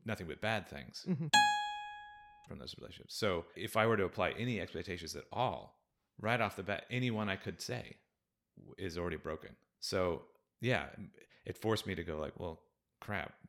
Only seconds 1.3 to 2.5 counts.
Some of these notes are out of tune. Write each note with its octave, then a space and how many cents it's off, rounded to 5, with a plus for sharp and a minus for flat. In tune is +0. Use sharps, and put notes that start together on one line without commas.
G#5 +5